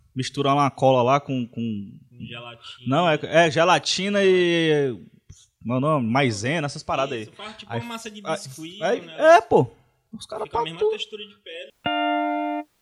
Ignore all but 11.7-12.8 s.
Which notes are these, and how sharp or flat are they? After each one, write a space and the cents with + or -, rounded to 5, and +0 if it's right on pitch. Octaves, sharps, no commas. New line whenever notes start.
D4 +35 F5 +0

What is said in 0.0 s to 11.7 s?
Misturar uma cola lá com. com... Com gelatina. Não, é, é gelatina e. Mano, maisena, essas paradas Isso, aí. faz tipo Aí- uma massa de biscuit, Aí- né? é, pô. Os caras Fica a mesma tudo. textura de pele.